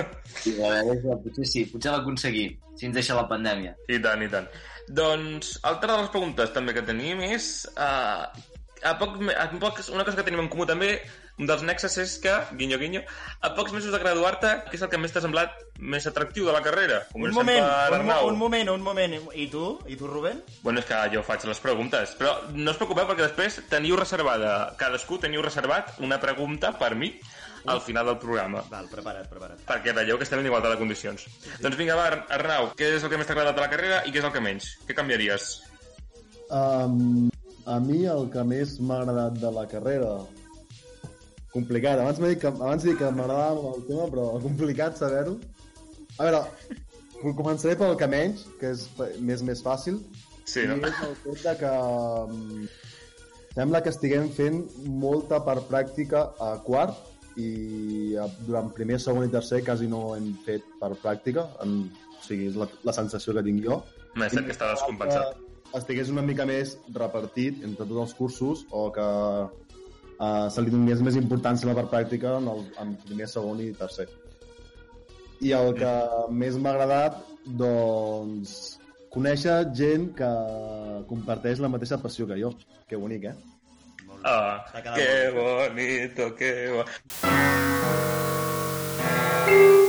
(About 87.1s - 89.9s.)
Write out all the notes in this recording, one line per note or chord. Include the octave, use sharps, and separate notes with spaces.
F#2 C#3 B3 E5
F#1
E2 B2
G4 G#4 C7 E7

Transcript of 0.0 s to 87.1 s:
I a veure, potser sí, potser l'aconseguim, si ens deixa la pandèmia. I tant, i tant. Doncs, altra de les preguntes també que tenim és uh, a poc, a poc, una cosa que tenim en comú també, un dels nexes és que, guinyo, guinyo, a pocs mesos de graduar-te, què és el que més t'ha semblat més atractiu de la carrera? Un Comencem moment, un, mo- Arnau. un moment, un moment. I tu? I tu, Rubén? Bueno, és que jo faig les preguntes, però no us preocupeu perquè després teniu reservada, cadascú teniu reservat una pregunta per mi al final del programa Val, prepara't, prepara't. perquè veieu que estem en igualtat de condicions. Doncs vinga, va, Arnau, què és el que més t'ha agradat de la carrera i què és el que menys? Què canviaries? Um, a mi el que més m'ha agradat de la carrera complicat, abans m'he dit que, abans dit que m'agradava el tema però complicat saber-ho a veure, començaré pel que menys que és més més fàcil Sí, i no? és el fet de que um, sembla que estiguem fent molta per pràctica a quart i a, durant primer, segon i tercer quasi no hem fet per pràctica en, o sigui, és la, la sensació que tinc jo M'ha estat que està descompensat. Que estigués una mica més repartit entre tots els cursos o que uh, se li donés més importància a la part pràctica en, el, en primer, segon i tercer. I el que més m'ha agradat, doncs, conèixer gent que comparteix la mateixa passió que jo. Que bonic, eh? Ah, quedat que bonito, que bo...